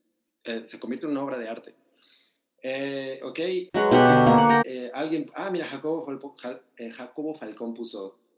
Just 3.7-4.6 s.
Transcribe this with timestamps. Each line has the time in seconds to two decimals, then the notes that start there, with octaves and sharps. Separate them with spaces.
3.74 F#3 G#3 B4 C#5
3.91 B2 G4 F5 F#5
4.09 D3
4.27 A#3
4.38 F#5
4.49 G5 A#5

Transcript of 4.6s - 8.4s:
alguien, ah, mira, Jacobo, Jacobo Falcón puso,